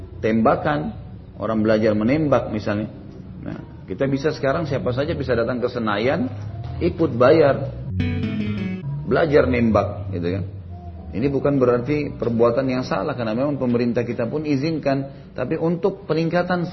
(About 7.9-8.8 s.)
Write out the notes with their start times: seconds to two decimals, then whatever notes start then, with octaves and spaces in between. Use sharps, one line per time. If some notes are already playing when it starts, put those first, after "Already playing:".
Already playing: F#2
8.00 D3 B3
8.22 G#2 A3
8.40 G#3
8.46 G#2
8.57 F#3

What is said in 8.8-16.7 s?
belajar nembak, gitu kan. Ini bukan berarti perbuatan yang salah karena memang pemerintah kita pun izinkan, tapi untuk peningkatan